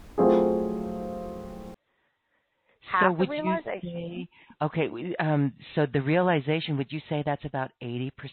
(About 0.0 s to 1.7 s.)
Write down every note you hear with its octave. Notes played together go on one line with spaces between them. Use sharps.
F#3 A3 C4 F4 G#4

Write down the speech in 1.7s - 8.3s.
so would you say okay um so the realization would you say that's about 80%